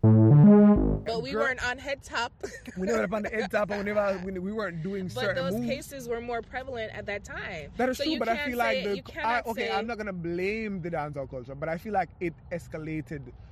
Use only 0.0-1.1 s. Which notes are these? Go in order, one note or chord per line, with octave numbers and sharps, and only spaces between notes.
A2
D3
G#3
G#1